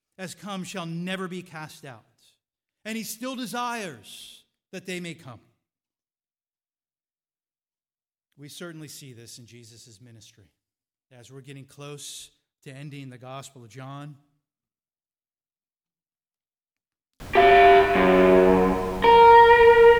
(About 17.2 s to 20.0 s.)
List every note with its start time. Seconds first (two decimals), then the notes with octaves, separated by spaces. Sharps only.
17.35 G4 F5
17.95 F#2
19.04 A#4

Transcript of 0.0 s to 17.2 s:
as come shall never be cast out. And he still desires that they may come. We certainly see this in Jesus' ministry. As we're getting close to ending the Gospel of John,